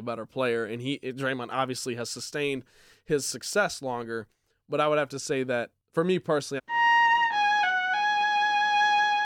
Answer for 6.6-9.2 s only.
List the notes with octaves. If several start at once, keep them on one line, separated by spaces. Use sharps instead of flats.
A#5
G#5
F#5
G#5